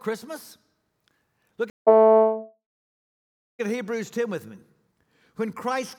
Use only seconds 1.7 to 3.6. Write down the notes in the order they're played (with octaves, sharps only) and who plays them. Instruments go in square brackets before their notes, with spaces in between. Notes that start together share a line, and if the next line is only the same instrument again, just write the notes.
[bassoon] A3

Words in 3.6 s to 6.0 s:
at Hebrews 10 with me. When Christ